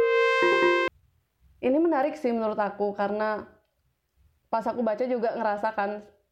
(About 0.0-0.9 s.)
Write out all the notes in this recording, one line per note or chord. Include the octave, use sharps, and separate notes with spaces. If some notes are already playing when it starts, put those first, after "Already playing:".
Already playing: A#4 C5
F4
G4
F4